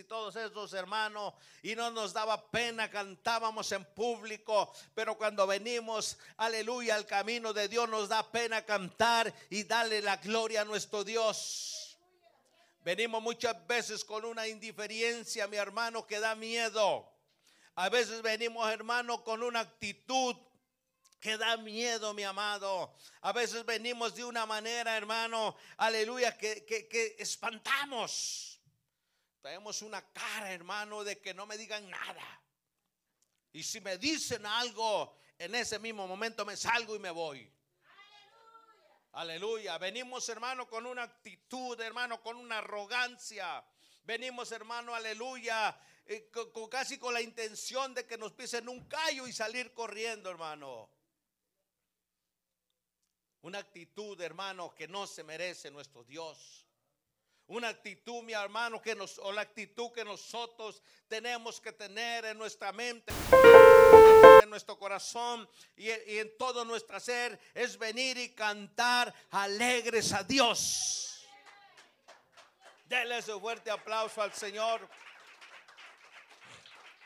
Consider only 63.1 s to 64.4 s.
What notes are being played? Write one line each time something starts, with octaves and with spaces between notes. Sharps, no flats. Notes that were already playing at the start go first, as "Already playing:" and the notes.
C5
A#4
A4 C5
A4
A4 C5